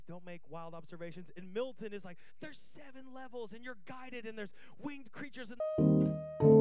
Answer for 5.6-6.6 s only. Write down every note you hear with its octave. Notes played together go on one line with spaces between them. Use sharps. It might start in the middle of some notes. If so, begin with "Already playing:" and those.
Already playing: D#5
D#2 D#3 G3 C4
D3 A3 C4 A4